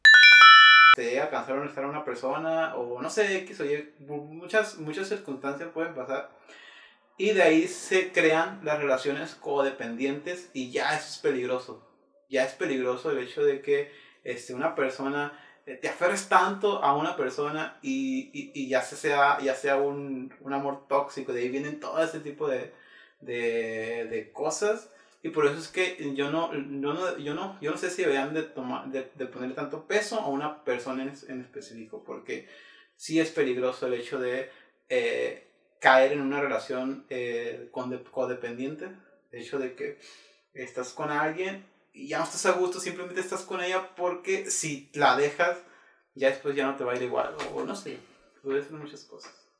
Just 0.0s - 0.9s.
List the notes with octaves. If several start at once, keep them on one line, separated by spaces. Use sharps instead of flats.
A6
F#6
D7
F#6
E6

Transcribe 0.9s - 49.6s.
te llegue a cansar una persona, o no sé, X o Y, mu- muchas, muchas circunstancias pueden pasar. Y de ahí se crean las relaciones codependientes y ya eso es peligroso. Ya es peligroso el hecho de que este, una persona, eh, te aferres tanto a una persona y, y, y ya se sea, ya sea un, un amor tóxico, de ahí vienen todo ese tipo de, de, de cosas. Y por eso es que yo no, yo no, yo no, yo no sé si deberían de, tomar, de, de poner tanto peso a una persona en, en específico, porque sí es peligroso el hecho de eh, caer en una relación eh, codependiente. El hecho de que estás con alguien y ya no estás a gusto, simplemente estás con ella porque si la dejas, ya después ya no te va a ir igual, o no sé, puede ser muchas cosas.